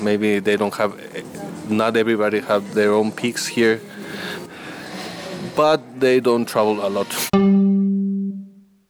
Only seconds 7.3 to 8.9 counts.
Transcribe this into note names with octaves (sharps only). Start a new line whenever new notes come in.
G3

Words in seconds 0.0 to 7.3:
maybe they don't have. Not everybody have their own pigs here, but they don't travel a lot,